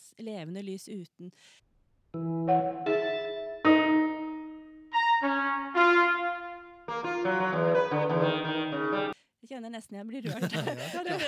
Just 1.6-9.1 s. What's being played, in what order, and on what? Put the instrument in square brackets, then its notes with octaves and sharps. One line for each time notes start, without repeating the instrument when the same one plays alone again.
[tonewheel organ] E3
[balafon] C#5 F#5
[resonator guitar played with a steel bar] E4 [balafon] G#4 [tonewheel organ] A6
[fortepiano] D#4
[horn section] A#5
C#4
F4
[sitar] A#3
F4
F#3
F#3
E2
B4
D3
E2
D#3
D#3
C#3
G3